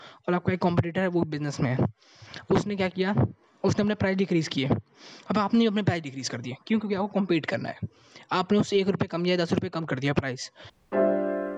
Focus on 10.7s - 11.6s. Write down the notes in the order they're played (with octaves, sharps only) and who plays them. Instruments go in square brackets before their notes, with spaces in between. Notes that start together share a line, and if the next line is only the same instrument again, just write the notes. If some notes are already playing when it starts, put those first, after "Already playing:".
[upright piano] G3 D4 F4 C5 E5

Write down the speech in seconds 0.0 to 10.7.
और आपका एक कॉम्पिटिटर है, वो बिज़नेस में है। उसने क्या किया? उसने अपने प्राइस डिक्रीज़ किए। अब आपने अपने प्राइस डिक्रीज़ कर दिया। क्यों? क्योंकि आपको कम्पीट करना है। आपने उससे एक रुपये कम या दस रुपये कम कर दिया प्राइस